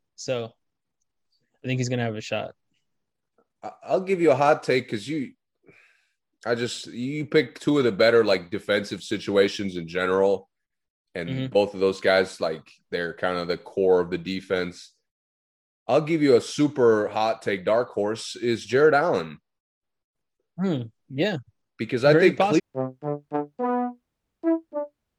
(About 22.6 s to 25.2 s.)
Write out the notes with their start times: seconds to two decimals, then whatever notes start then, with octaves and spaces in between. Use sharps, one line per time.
22.75 C3
23.03 D3
23.32 D3
23.60 B3
24.44 E4
24.73 D4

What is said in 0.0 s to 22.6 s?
So I think he's gonna have a shot. I'll give you a hot take because you, I just you pick two of the better like defensive situations in general, and Mhm. both of those guys like they're kind of the core of the defense. I'll give you a super hot take. Dark horse is Jarrett Allen Hmm. Yeah. because I think possible.